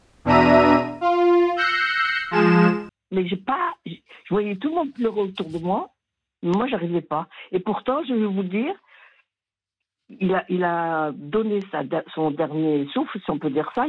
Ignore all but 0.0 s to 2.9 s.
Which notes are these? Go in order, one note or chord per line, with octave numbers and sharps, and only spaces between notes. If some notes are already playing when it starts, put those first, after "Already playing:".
E2 B2 D4 E5 A#5 D#7
F4
E6 F#6 G6 A#6 C7 C#7
F3 G#3 E7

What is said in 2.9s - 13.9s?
mais j'ai pas, je voyais tout le monde pleurer autour de moi, mais moi, j'arrivais pas. Et pourtant, je vais vous dire, il a, il a donné son dernier souffle, si on peut dire ça.